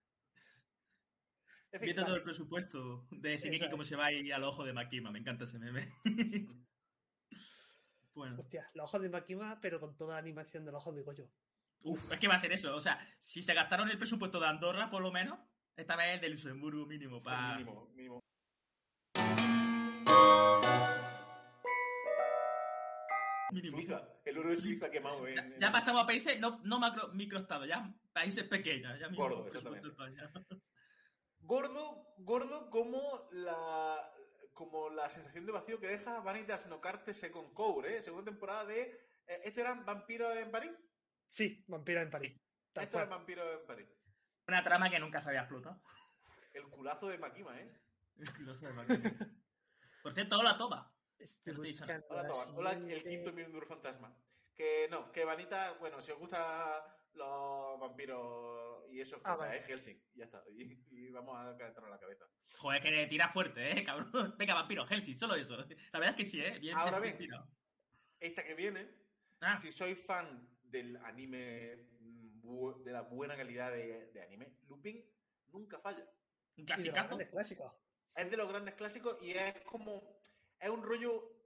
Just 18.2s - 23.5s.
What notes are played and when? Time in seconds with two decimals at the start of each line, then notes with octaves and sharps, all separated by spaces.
19.15 F#2 A2
19.38 A#3
20.06 G#2 D#4 C5 C#6
20.63 B2 D4 F#5
21.65 B4 B5 B6 C#7
22.04 B4 D5 D#5
22.19 D#5 F5 F#5 E6
23.09 G5 D#6 B6 C7